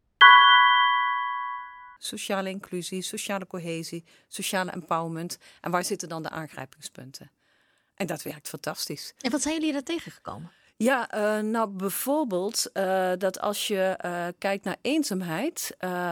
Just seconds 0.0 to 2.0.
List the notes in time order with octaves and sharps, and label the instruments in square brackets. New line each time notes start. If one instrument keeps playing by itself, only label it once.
[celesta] B5 C#6 F#6 G#6 B6 G7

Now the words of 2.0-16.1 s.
sociale inclusie, sociale cohesie, sociale empowerment? En waar zitten dan de aangrijpingspunten? En dat werkt fantastisch. En wat zijn jullie daar tegengekomen? Ja, uh, nou bijvoorbeeld uh, dat als je uh, kijkt naar eenzaamheid,